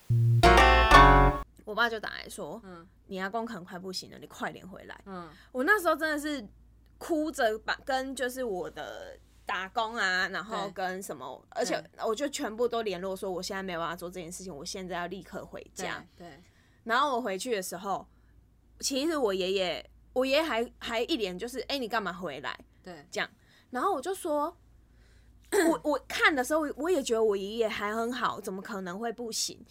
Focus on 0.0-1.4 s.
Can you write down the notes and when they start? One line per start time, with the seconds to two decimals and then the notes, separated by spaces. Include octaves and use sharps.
0.10 A#2
0.43 A#1 F#3 A#3 F4
0.57 A3 C4 F#4 G4
0.91 F#1 C#3 F#3 D4 C#6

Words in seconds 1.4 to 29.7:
我爸就打来说，嗯你阿公可能快不行了，你快点回来。嗯，我那时候真的是哭着把跟就是我的打工啊，然后跟什么，而且我就全部都联络说我现在没有办法做这件事情，我现在要立刻回家。对对，然后我回去的时候，其实我爷爷，我爷爷还还一脸就是，哎、你干嘛回来？对，这样，然后我就说。我我看的时候，我也觉得我爷爷还很好，怎么可能会不行？